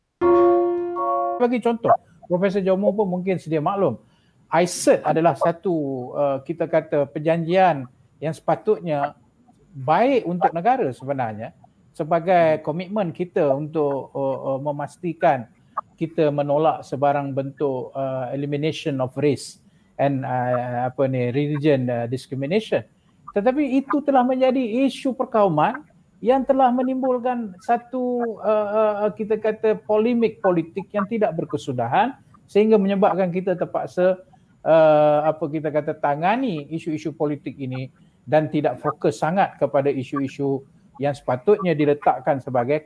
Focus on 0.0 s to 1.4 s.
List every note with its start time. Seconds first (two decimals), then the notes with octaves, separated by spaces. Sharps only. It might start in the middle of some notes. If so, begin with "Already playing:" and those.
0.21 F4 C#5 F5 A#5 C#6
0.96 C#5 F5 A#5 C#6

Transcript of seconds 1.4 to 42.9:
bagi contoh Profesor Jomo pun mungkin sedia maklum. ICET adalah satu uh, kita kata perjanjian yang sepatutnya baik untuk negara sebenarnya sebagai komitmen kita untuk uh, uh, memastikan kita menolak sebarang bentuk uh, elimination of race and uh, apa ni religion uh, discrimination. Tetapi itu telah menjadi isu perkauman yang telah menimbulkan satu uh, uh, kita kata polemik politik yang tidak berkesudahan sehingga menyebabkan kita terpaksa uh, apa kita kata tangani isu-isu politik ini dan tidak fokus sangat kepada isu-isu yang sepatutnya diletakkan sebagai